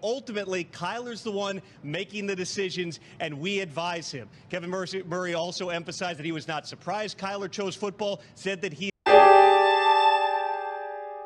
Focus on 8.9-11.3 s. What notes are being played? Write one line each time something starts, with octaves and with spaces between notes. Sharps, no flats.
G4 G#4 D5 A5